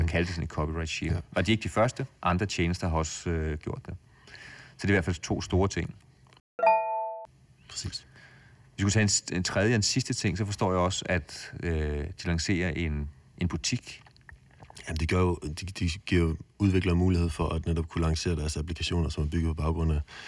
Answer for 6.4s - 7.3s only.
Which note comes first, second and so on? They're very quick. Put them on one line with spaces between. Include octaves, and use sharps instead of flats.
B4 E5 A5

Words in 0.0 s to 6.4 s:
og kaldte det sådan et copyright shield. Ja. Og de er ikke de første. Andre tjenester har også øh, gjort det. Så det er i hvert fald to store ting.